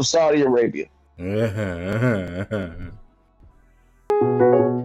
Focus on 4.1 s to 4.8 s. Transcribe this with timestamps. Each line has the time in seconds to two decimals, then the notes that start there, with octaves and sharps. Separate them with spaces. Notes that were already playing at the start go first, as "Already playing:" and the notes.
Already playing: G#4
4.21 B2
4.39 B2 F#4 B4
4.52 G#4 C#5
4.59 B2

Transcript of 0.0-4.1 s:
of Saudi Arabia. that